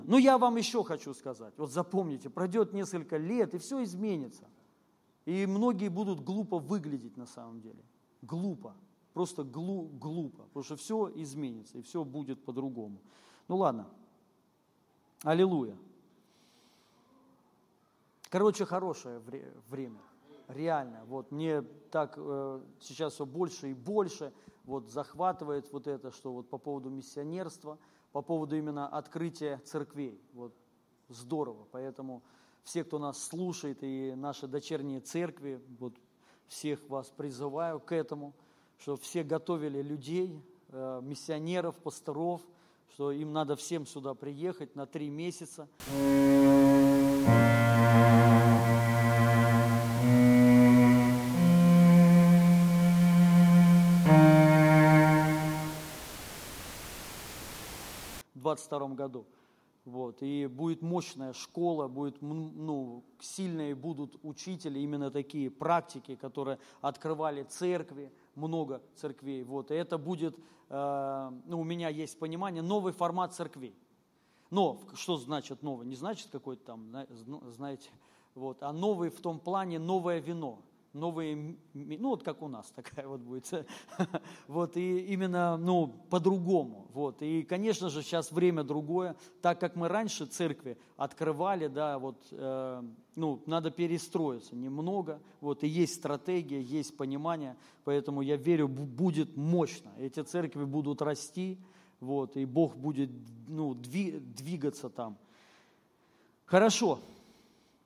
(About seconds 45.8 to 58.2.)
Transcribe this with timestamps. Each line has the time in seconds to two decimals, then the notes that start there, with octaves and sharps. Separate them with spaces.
45.91 C#3
47.27 A#2
48.62 A#2
49.99 B2
51.34 F3
52.70 F3
54.06 D#3